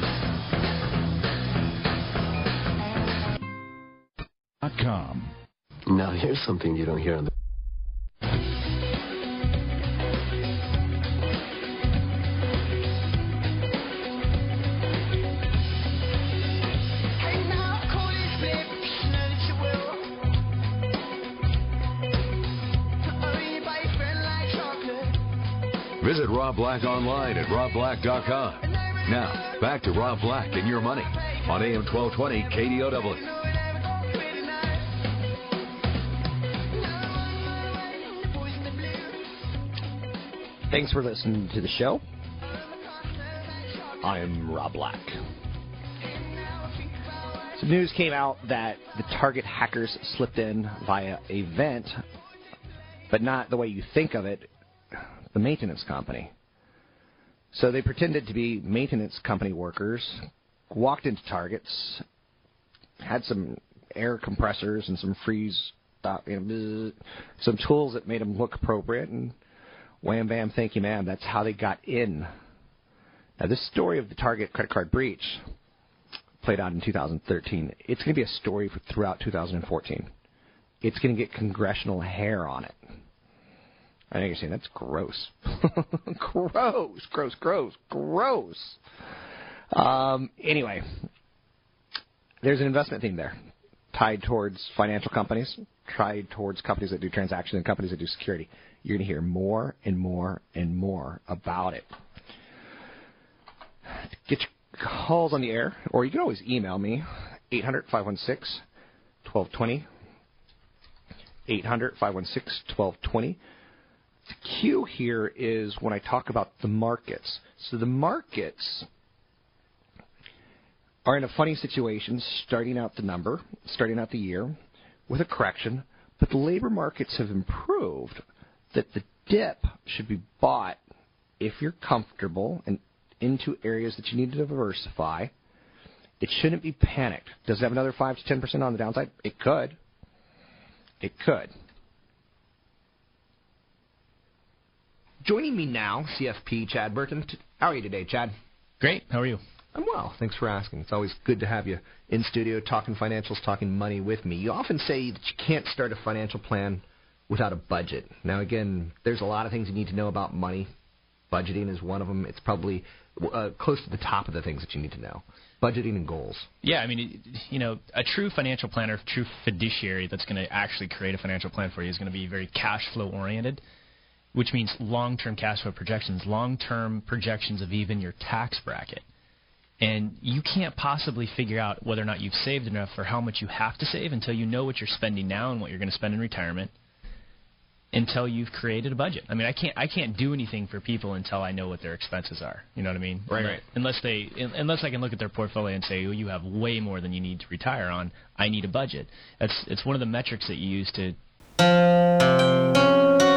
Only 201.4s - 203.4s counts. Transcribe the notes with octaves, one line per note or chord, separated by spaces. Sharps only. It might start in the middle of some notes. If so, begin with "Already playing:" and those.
F3
C3
G5
C#4
F#4